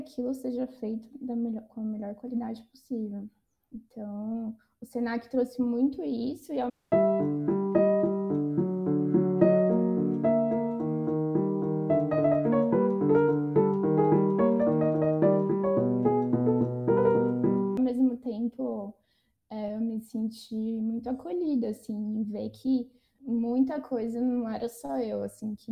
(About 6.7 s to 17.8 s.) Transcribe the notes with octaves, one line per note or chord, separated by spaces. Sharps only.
G3 E5
D3
G3
G3 D#5
G3
D3
F#3
D3
F#3
F#3 D#5
A#3
D3
A#3 E5
A#3
D#3
D#3
G3
D#3
D3 E5
D#5
D3
E5
D#5
A#3
C#5
G3 B4
D3
A4
A#4
D3
G3 A4
D#3
G#4
G3
A#3 C#5
D5
D#3
D#5
D#3
D#5
G3 D5
G3
C#5
B2
B2 G#4
B2
A4
B2
G3 A#4
B4
A#4
B2
G3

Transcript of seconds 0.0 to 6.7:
aquilo seja feito da melhor, com a melhor qualidade possível. Então, o Senac trouxe muito isso e ao